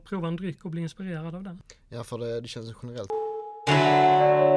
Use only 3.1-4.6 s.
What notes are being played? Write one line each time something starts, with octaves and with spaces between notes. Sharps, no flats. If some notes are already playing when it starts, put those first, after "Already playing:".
Already playing: A4 G#5
D3 F#3 A3 E4 G#5
F#5
F#5
D5
C#5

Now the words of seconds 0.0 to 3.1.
prova en dryck och bli inspirerad av den. Ja, för det, det känns generellt